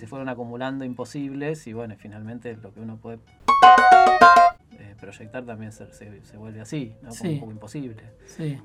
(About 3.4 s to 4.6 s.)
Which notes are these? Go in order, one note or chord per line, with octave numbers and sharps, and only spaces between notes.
C#6
C5 D#5 F#5
F#5
F#4 F5
D#5
C5 D#5 F5
F5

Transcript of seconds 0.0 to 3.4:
se fueron acumulando imposibles y bueno, finalmente lo que uno puede